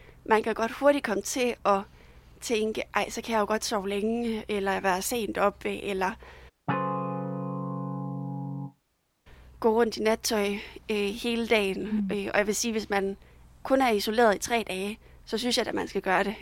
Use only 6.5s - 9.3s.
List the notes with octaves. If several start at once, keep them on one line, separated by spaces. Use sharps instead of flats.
C#3 F#3 G#4 A4 B4 C5